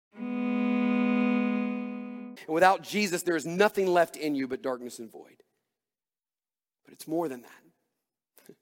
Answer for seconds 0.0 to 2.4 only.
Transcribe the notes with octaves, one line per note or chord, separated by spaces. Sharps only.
G#3 B3